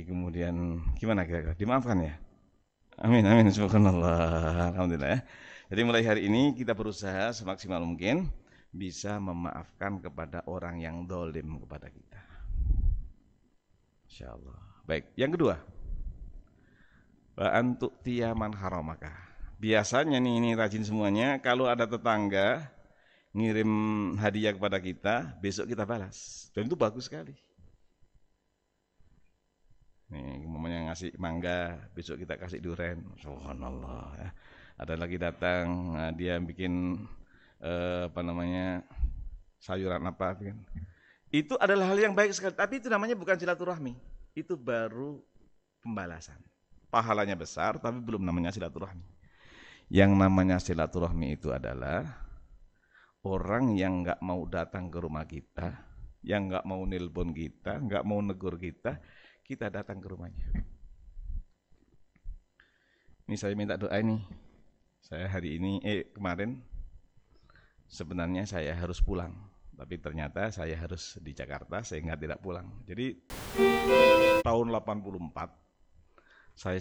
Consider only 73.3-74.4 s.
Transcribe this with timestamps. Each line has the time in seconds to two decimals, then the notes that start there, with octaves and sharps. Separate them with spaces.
73.54 A#3 G4
73.89 E4 B4 C5